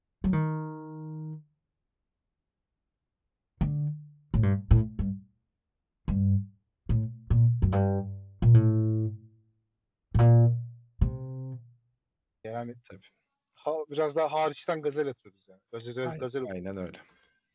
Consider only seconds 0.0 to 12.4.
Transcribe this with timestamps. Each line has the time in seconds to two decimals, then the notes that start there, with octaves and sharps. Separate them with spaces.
0.24 F#3
0.33 D#3
3.61 D3
4.34 A2
4.43 G2
4.71 A2
4.99 G2
6.08 G2
6.89 A2
7.30 A#2
7.62 F#2
7.72 G2
8.42 A#2
8.54 A2
10.15 A2
10.19 A#2
11.01 C3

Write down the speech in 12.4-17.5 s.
Yani Tabii. ha, biraz daha hariçten gazel atıyoruz yani. Gazel, Aynen, gazel aynen öyle.